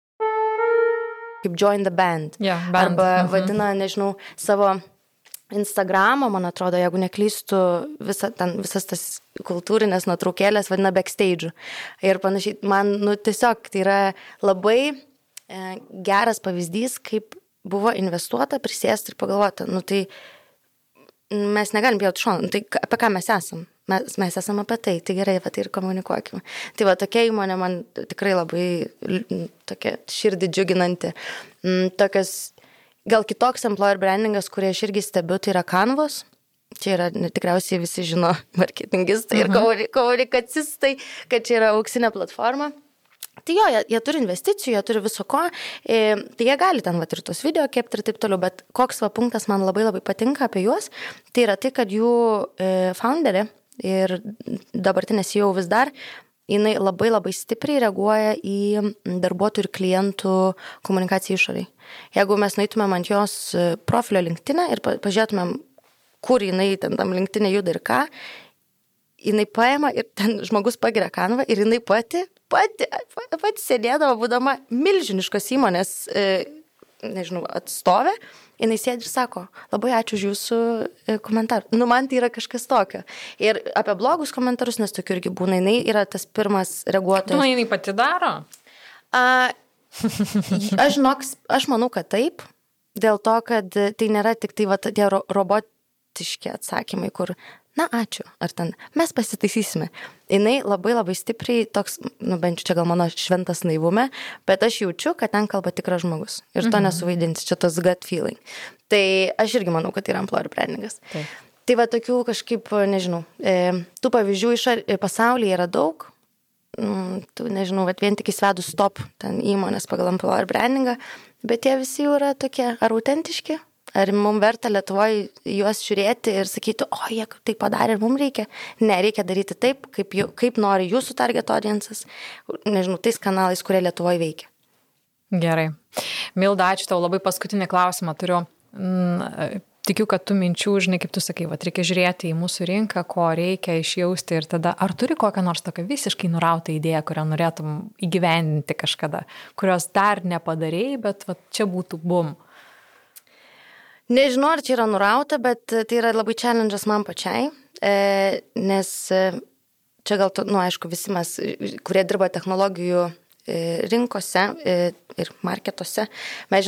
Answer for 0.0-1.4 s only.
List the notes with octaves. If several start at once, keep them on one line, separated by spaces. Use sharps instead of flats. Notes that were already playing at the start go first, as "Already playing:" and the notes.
A4
A#4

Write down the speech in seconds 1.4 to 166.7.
kaip join the band. Yeah, band. Arba mhm. vadina, nežinau, savo Instagramo, man atrodo, jeigu neklystu, visa, ten, visas tas kultūrinės nuotraukėlės vadina backstage. Ir panašiai, man, nu, tiesiog tai yra labai e, geras pavyzdys, kaip buvo investuota, prisėsti ir pagalvoti, nu tai mes negalim pjauti šoną, nu, tai apie ką mes esam. Mes, mes esame apie tai, tai gerai, apie tai ir komunikuokime. Tai va, tokia įmonė man tikrai labai tokia širdį džiuginanti. Mm, tokios Gal kitoks employer brandingas, kurį aš irgi stebiu, tai yra Canvas. Čia yra, tikriausiai visi žino, marketingistai ir mhm. komunikacistai, kad čia yra auksinė platforma. Tai jo, jie, jie turi investicijų, jie turi viso ko, e, tai jie gali ten vat ir tos video kepti ir taip toliau, bet koks va punktas man labai labai patinka apie juos, tai yra tai, kad jų e, founderė ir dabartinės jau vis dar jinai labai labai stipriai reaguoja į darbuotojų ir klientų komunikaciją išoriai. Jeigu mes nueitumėm ant jos e, profilio linktinę ir pažiūrėtumėm, kur jinai ten tam linktinė juda ir ką, jinai paima ir ten žmogus pagiria kanvą ir jinai pati, pati, pati sėdėdavo, būdama milžiniškos įmonės, e, nežinau, atstovė jinai sėdi ir sako, labai ačiū už jūsų e, komentarą. Nu, man tai yra kažkas tokio. Ir apie blogus komentarus, nes tokių irgi būna, jinai yra tas pirmas reaguotojas. Nu, jinai pati daro? A, Aš žinok, aš manau, kad taip, dėl to, kad tai nėra tik tai va, tie ro robotiški atsakymai, kur, na ačiū, ar ten mes pasitaisysime. Jis labai labai stipriai toks, nu bent čia gal mano šventas naivume, bet aš jaučiu, kad ten kalba tikras žmogus. Ir to mhm. nesuvaidinsi, čia tas gut feeling. Tai aš irgi manau, kad tai yra employer brandingas. Taip. Tai va tokių kažkaip, nežinau, e, tų pavyzdžių iš pasaulyje yra daug, mm, tu nežinau, bet vien tik įsvedus stop ten įmonės pagal employer brandingą, bet jie visi jau yra tokie ar autentiški, ar mums verta Lietuvoje juos žiūrėti ir sakyti, o jie tai padarė ir mums reikia. Ne, reikia daryti taip, kaip, jų, kaip nori jūsų target audiences, nežinau, tais kanalais, kurie Lietuvoje veikia. Gerai. Milda, ačiū tau labai paskutinį klausimą turiu. Mm, tikiu, kad tu minčių, žinai, kaip tu sakai, va, reikia žiūrėti į mūsų rinką, ko reikia išjausti ir tada, ar turi kokią nors tokią visiškai nurautą idėją, kurią norėtum įgyvendinti kažkada, kurios dar nepadarėjai, bet va, čia būtų bum. Nežinau, ar čia yra nurauta, bet tai yra labai challenge'as man pačiai, e, nes e, čia gal, na, nu, aišku, visi mes, kurie dirba technologijų e, rinkose e, ir marketuose, mes